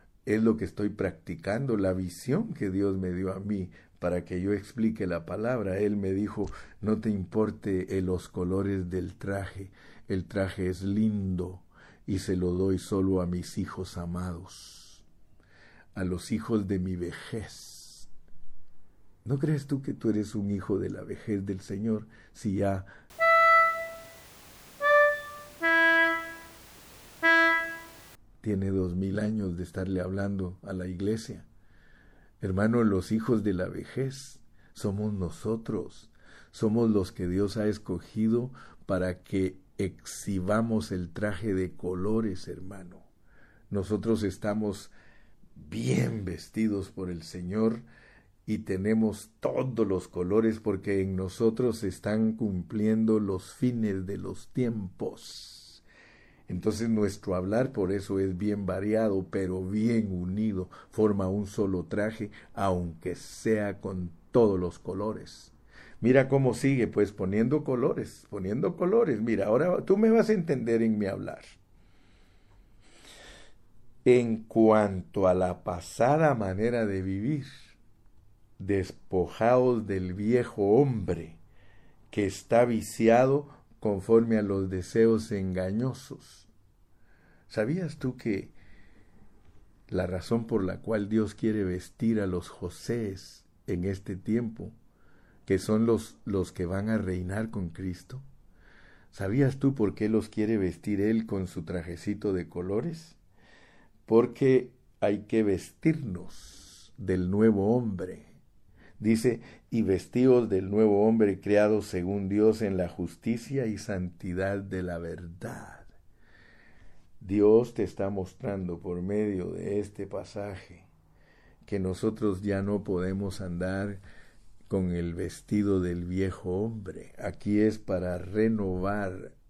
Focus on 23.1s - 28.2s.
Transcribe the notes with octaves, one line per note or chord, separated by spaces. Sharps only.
E5
D5
E4
E4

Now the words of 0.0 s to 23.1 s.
es lo que estoy practicando, la visión que Dios me dio a mí para que yo explique la palabra. Él me dijo, no te importe los colores del traje, el traje es lindo y se lo doy solo a mis hijos amados, a los hijos de mi vejez. ¿No crees tú que tú eres un hijo de la vejez del Señor si ya